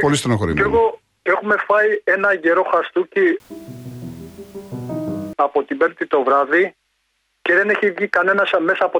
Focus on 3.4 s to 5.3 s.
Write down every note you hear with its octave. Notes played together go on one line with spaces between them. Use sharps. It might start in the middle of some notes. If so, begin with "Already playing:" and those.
G3 E4
B2
B2
E2
G3
G3
G3
B2
E3 D#4
G2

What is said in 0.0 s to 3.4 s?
πολύ Και στενοχωρημένοι. εγώ έχουμε φάει ένα γερό χαστούκι